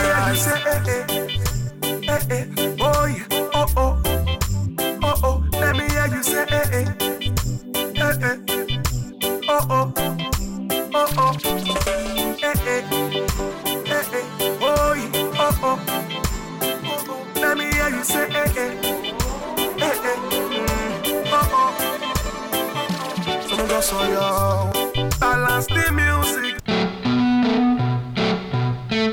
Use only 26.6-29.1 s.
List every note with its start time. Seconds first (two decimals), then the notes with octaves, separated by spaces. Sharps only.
26.68 F#3 A3
27.05 B2 B3
27.43 A3
27.79 B2
28.17 F#3 A3
28.53 B2
28.91 A3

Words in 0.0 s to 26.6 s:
hear you say eh eh, eh eh, oh yeah, oh oh, oh oh. Let me hear you say eh eh, eh oh oh, oh oh, eh eh, eh eh, oh yeah, oh oh, oh oh. Let me hear you say eh eh, eh eh, mm, oh oh. So me go so yo, balance the music,